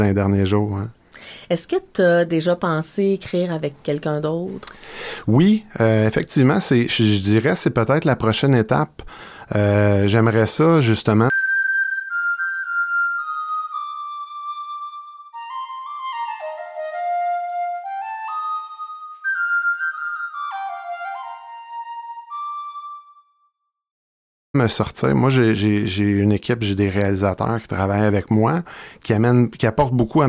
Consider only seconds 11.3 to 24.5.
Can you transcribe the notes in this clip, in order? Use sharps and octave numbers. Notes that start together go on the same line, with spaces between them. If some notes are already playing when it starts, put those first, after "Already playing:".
Already playing: G6
F6
G6
F6
D#6
D6
A#5
C6
C6
D6
C6
A#5
A5
D#5
F5
D#5
F5
F5
G5
A5
D#6
G6
F6
F6
G6
D#6
F6
D#6
D6
G5
F5
F5
G5
C6
A#5
D6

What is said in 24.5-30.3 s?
me sortir. Moi, j'ai une équipe, j'ai des réalisateurs qui travaillent avec moi, qui amènent, qui apportent beaucoup à